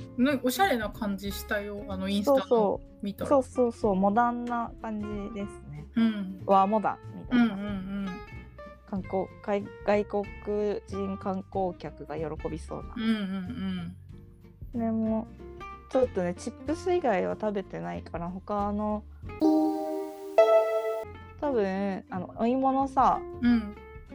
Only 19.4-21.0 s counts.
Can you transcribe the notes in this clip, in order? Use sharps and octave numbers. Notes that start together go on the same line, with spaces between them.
D#4 G4
A4 E5